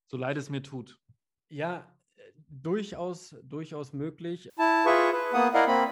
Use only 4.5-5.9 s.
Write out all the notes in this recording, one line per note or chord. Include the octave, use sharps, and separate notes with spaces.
E4 A5
F4 G#4 B4 E5 C#6
B4
A#3 B3 F#5 D#6
E4 A#4 D5 D#5 F5 F#5
A#3 C4 B5